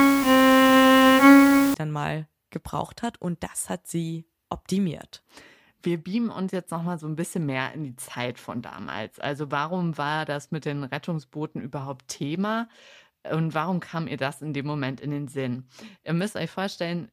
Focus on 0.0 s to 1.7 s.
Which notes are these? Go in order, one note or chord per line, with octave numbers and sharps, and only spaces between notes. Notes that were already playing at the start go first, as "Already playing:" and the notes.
Already playing: C#4
C4
C#4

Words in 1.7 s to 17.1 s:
dann mal gebraucht hat. Und das hat sie optimiert. Wir beamen uns jetzt noch mal so ein bisschen mehr in die Zeit von damals. Also warum war das mit den Rettungsbooten überhaupt Thema? Und warum kam ihr das in dem Moment in den Sinn? Ihr müsst euch vorstellen,